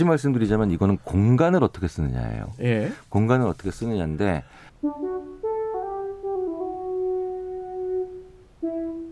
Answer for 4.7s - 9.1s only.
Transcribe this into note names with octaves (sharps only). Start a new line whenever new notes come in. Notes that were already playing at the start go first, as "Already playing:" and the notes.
D4
F#4
A4
F#4
G4
G4
F#4
E4
F#4
E4